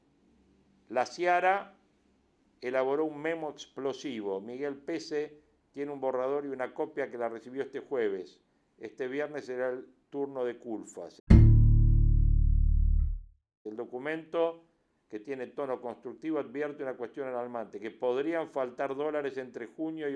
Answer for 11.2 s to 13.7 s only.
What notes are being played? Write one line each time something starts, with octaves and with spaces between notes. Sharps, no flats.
D1 E4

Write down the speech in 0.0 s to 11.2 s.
La Ciara elaboró un memo explosivo. Miguel Pese tiene un borrador y una copia que la recibió este jueves. Este viernes será el turno de Culfas.